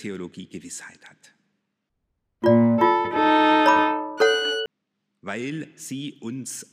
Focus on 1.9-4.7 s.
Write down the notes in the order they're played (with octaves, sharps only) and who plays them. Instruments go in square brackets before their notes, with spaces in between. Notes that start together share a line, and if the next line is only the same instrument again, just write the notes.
[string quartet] A#2 [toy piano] F4 D5
[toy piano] F4 [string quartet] A4
[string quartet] D#4 A4
[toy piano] C#5 B5 D6
[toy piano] A4 C#5 F#5 [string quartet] F#6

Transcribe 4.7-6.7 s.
weil sie uns